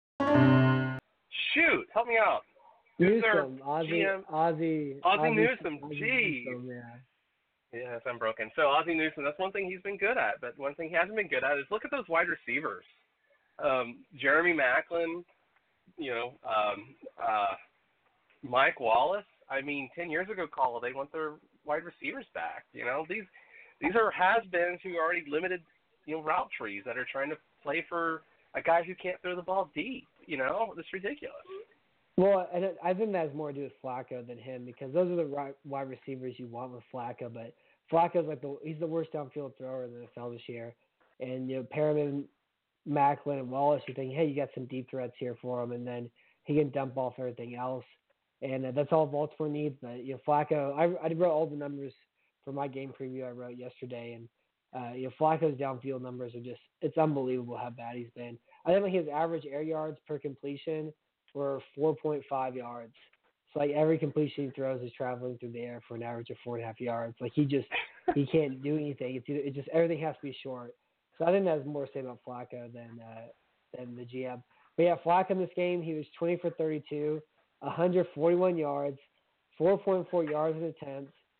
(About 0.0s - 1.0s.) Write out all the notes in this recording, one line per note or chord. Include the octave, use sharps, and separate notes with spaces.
C#4
D4
C3